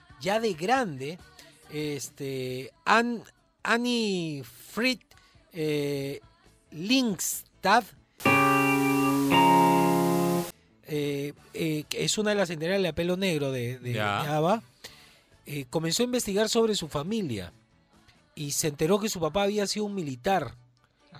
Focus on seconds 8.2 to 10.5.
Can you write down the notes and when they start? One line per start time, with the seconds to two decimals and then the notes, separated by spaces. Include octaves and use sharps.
8.26 C#3 G4
9.32 F3 G#3 A#5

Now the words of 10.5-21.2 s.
eh, eh, que es una de las integrantes de Pelo Negro de, de, eh, comenzó a investigar sobre su familia y se enteró que su papá había sido un militar